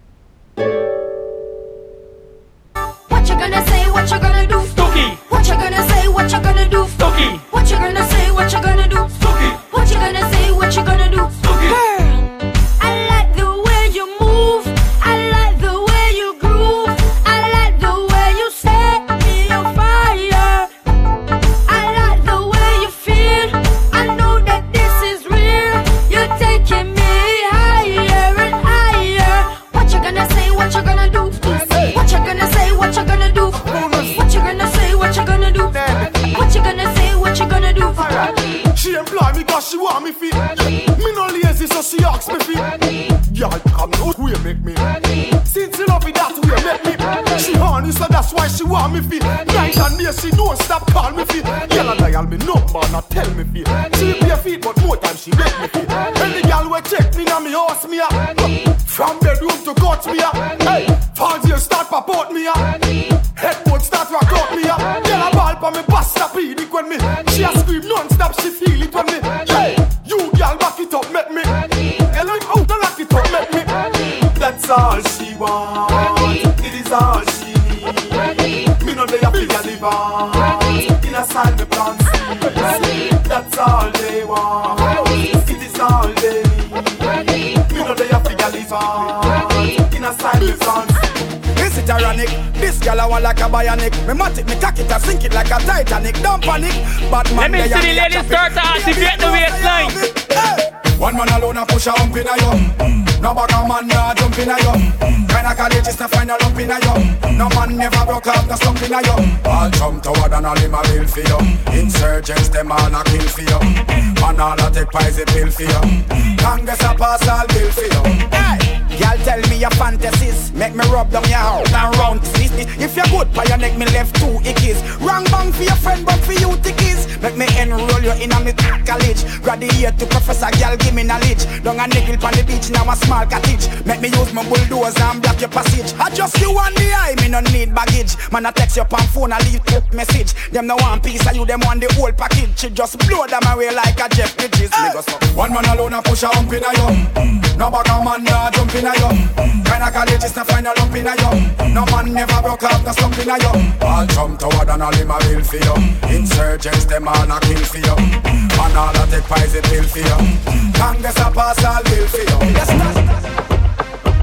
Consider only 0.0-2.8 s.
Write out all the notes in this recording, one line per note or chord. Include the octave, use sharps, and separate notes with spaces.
G4 A4 C#5 D5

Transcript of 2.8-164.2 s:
What you gonna say? What you gonna do? Stooky. What you gonna say? What you gonna do? Stooky. What you gonna say? What you gonna do? Stooky. What you gonna say? What you gonna do? Stooky. You? She employ me cause she want me fit. Me no lazy so she asks me fit. Girl, come out way make me. Since you love it that way make me. She horny so that's why she want me fit. Night and day she don't stop call me fit. Girl I dial me number not tell me fit. She pay feet but more time she make me fit. Any girl we check me now me house me a. From bedroom to court me a. Hey, falls here start pop out me a. Headboard start rock out me a. Girl a ball pa me bust a pedic when me. She a non-stop she feel it when me. Hey, you girl back it up make me. Girl I'm out and lock it up make me. That's all she want. It is all she need. Me know they a figure live In a me plant seeds. That's all they want. It is all they need. Me know they a figure live In a side plant Is it ironic? This girl I want like a bionic. Me mat it, me cock it, I sink it like a Titanic. Don't panic. But Let man, me they see the me ladies start to activate the waistline. One man alone a push a hump in a yum. No a man nah jump in a yum. Kinda college is to find a lump in a yum. No man never broke out the slump in a yum. All jump toward and all him a bill for you. Insurgents them all a kill for you. Man all a take poison pill for you. Congress a pass all bill for you. Hey, Y'all tell me your fantasies Make me rub down your house and round this, this. If you're good, by your neck me left two ickies Wrong bang for your friend, but for you tickies Make me enroll you in a me college Graduate to professor, girl, me knowledge Down a nickel on the beach, now a small cottage. Make me use my bulldozer and block your passage. I just you on the eye, me no need baggage. Man, I text your on phone, I leave quick message. Them no one piece, of you them want the whole package. She just blow them away like a Jeff Bridges. Me so. One man alone a push a hump in a yum. No bag a man nah jump in a yum. Kinda college is to find a lump in a yum. No man never broke out the slump in a yum. All jump toward and all him a bill for you Insurgents them all a kill for you Man all a take poison pill for you Congress a pass all bill for you